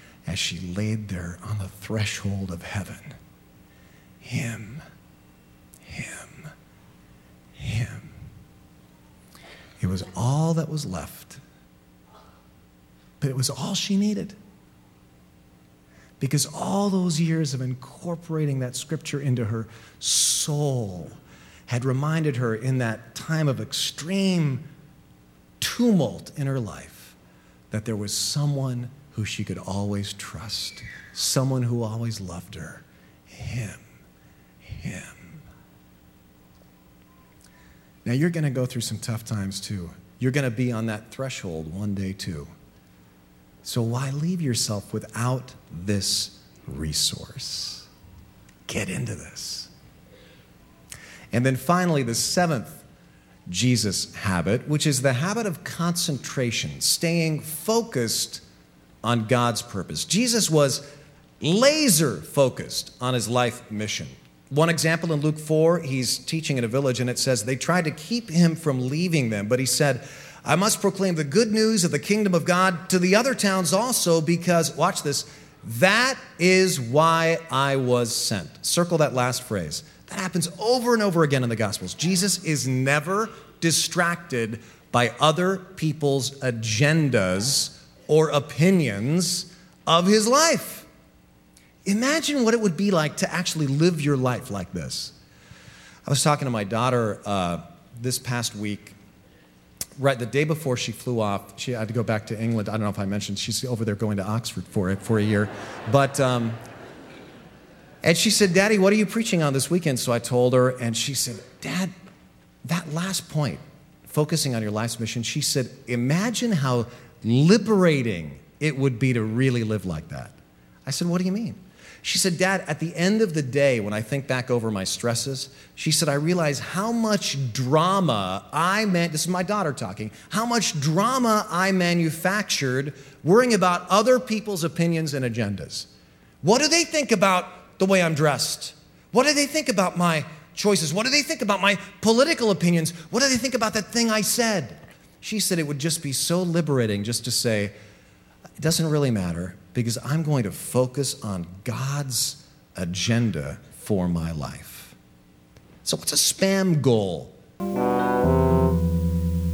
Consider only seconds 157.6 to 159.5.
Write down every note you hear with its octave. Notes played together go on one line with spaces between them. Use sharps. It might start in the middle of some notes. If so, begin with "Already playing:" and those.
Already playing: G3 F4
B2 D4
B4
E2 C3
F3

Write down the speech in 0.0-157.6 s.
as she laid there on the threshold of heaven Him, Him, Him. It was all that was left, but it was all she needed. Because all those years of incorporating that scripture into her soul had reminded her in that time of extreme tumult in her life that there was someone who she could always trust, someone who always loved her. Him. Him. Now, you're going to go through some tough times too. You're going to be on that threshold one day too. So, why leave yourself without this resource? Get into this. And then finally, the seventh Jesus habit, which is the habit of concentration, staying focused on God's purpose. Jesus was laser focused on his life mission. One example in Luke 4, he's teaching in a village, and it says they tried to keep him from leaving them, but he said, I must proclaim the good news of the kingdom of God to the other towns also, because, watch this, that is why I was sent. Circle that last phrase. That happens over and over again in the Gospels. Jesus is never distracted by other people's agendas or opinions of his life. Imagine what it would be like to actually live your life like this. I was talking to my daughter uh, this past week, right the day before she flew off. She had to go back to England. I don't know if I mentioned she's over there going to Oxford for it for a year, but um, and she said, Daddy, what are you preaching on this weekend? So I told her, and she said, Dad, that last point, focusing on your life's mission, she said, Imagine how liberating it would be to really live like that. I said, What do you mean? She said, Dad, at the end of the day, when I think back over my stresses, she said, I realize how much drama I meant, this is my daughter talking, how much drama I manufactured worrying about other people's opinions and agendas. What do they think about the way I'm dressed? What do they think about my choices? What do they think about my political opinions? What do they think about that thing I said? She said it would just be so liberating just to say, it doesn't really matter because I'm going to focus on God's agenda for my life. So, what's a spam goal